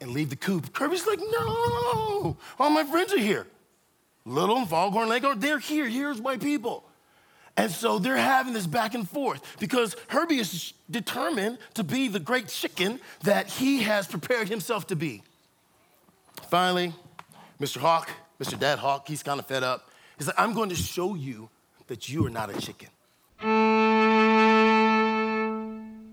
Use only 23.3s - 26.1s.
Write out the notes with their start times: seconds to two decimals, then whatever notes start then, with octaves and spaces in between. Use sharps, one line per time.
23.43 A3 A4